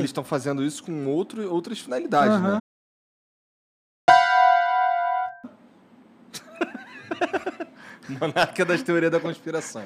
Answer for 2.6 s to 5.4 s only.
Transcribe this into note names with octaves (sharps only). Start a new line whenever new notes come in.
F5 F#5 B5 G6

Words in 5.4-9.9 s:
né? Monarca das teorias da conspiração.